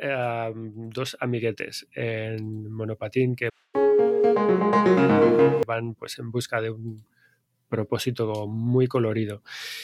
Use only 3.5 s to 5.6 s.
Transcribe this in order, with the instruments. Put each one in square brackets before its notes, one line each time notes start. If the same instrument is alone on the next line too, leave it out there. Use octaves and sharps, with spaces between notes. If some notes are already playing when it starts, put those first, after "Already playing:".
[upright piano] C#4 [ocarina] G#4
[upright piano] A#3
A#3
G#3
F#3
G#3
[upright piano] G#3 [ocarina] A#4
[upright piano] F#3
C#3
G#2
A#2
C#3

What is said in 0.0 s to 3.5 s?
eh, dos amiguetes en monopatín que